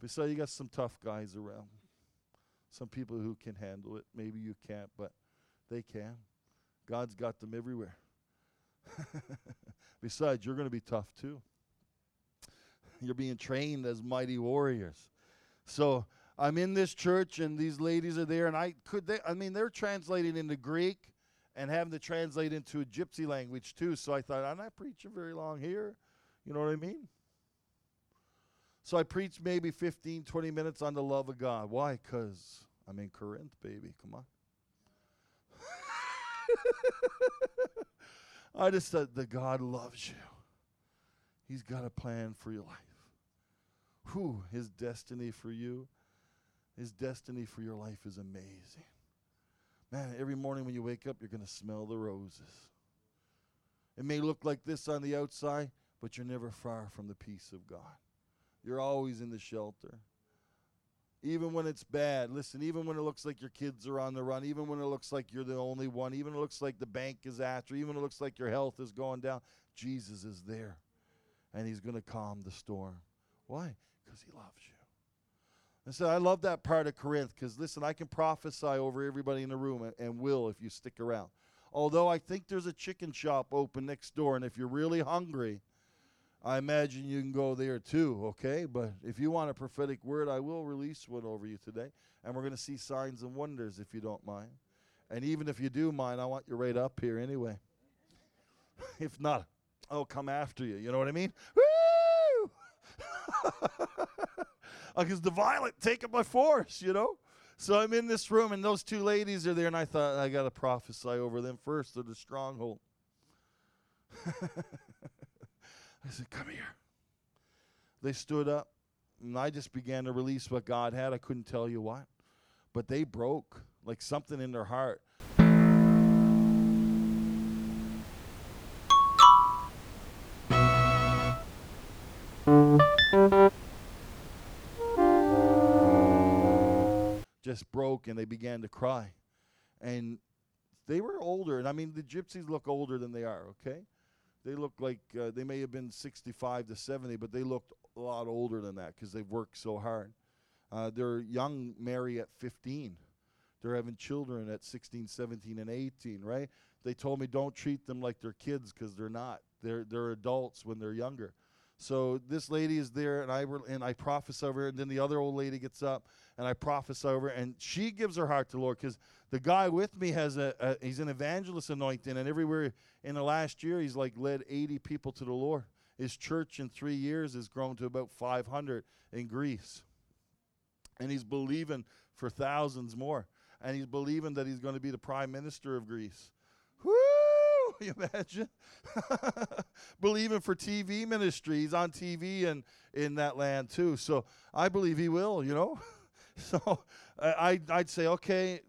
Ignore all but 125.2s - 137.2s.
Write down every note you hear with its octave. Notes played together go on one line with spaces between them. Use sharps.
E3 A3
C#6
B5 C#6 D6 E6
B1 B2 B3 E5 C#6
D3
D5
A6
G3
G3
A#4
D4 F4 G4
G#2
F#2
G#2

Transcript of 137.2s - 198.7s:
just broke, and they began to cry. And they were older. And I mean, the gypsies look older than they are, okay? They look like uh, they may have been 65 to 70, but they looked a lot older than that because they've worked so hard. Uh, they're young, marry at 15. They're having children at 16, 17, and 18, right? They told me don't treat them like they're kids because they're not. They're, they're adults when they're younger. So this lady is there, and I and I prophesy over her, and then the other old lady gets up, and I prophesy over her, and she gives her heart to the Lord because the guy with me has a, a, he's an evangelist anointing, and everywhere in the last year he's like led 80 people to the Lord. His church in three years has grown to about 500 in Greece, and he's believing for thousands more and he's believing that he's going to be the prime minister of Greece. Woo! You imagine? believing for TV ministries on TV and in that land too. So I believe he will, you know? so I, I'd say, okay.